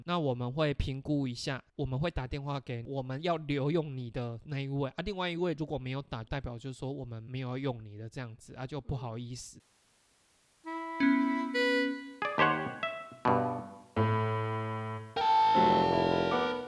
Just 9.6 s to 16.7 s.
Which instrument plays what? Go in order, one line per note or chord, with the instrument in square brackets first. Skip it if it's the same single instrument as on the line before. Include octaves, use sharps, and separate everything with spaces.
[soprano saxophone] E4
[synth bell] B3 C#4
[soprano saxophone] B4
[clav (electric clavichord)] G#4 D5
D#2 G4 C5 C#5 F#5
E5
G2 B2
[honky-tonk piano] A2
[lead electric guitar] A#4 A5 [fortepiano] G5
[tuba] F1 [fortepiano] F#3 A3 C4
[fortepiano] E4
B3 F#5 D6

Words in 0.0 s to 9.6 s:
那我们会评估一下，我们会打电话给我们要留用你的那一位 啊。另外一位如果没有打，代表就是说我们没有要用你的这样子啊，就不好意思。